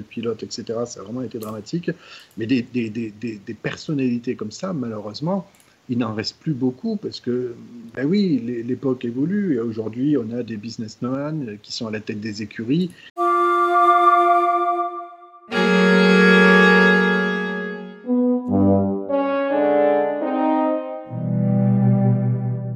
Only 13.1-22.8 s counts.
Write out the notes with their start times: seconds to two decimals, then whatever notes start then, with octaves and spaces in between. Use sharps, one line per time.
13.16 F4 F5 D6
15.50 F#3 A3 A#3 G#4 C#5
18.07 B3
18.50 G2
19.09 C#4 C#5
19.51 D3 G#3 D4
20.22 C4 D#4
21.09 B2 E3 G3